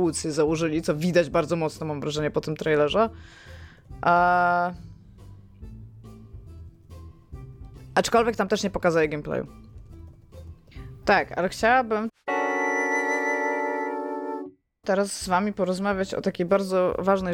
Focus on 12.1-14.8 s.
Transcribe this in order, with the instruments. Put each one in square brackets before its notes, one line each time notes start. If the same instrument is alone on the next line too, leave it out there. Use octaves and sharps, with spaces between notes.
[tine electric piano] C#4 D4 F#4 [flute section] A4 A#4 D5 [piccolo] B6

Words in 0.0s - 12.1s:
Woods je założyli, co widać bardzo mocno, mam wrażenie, po tym trailerze. A... Aczkolwiek tam też nie pokazuje gameplayu. Tak, ale chciałabym